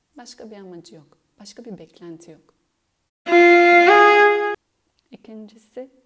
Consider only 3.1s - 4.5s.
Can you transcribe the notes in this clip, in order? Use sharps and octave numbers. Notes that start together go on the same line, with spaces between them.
F4
G#4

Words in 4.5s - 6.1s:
İkincisi